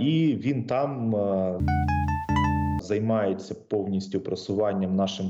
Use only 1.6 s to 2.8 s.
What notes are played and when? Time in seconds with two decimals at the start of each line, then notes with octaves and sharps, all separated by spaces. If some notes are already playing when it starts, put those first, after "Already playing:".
Already playing: E2 C#3 G#3 D4
1.68 F#5
1.88 G#5
2.08 A5
2.29 E2 C#3 G#3 D4 A5
2.36 B5
2.44 A5